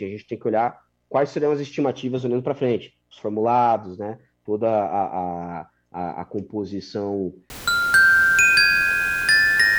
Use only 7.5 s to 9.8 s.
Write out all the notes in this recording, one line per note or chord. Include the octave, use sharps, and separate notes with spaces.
F6
G6
D#7
G#6
A6
A#6